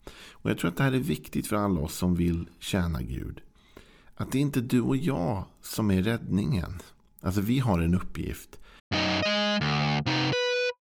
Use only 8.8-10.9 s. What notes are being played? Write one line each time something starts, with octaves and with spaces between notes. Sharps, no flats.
F#2 D#4
G#3 D#5
D2
C3 D#4
B4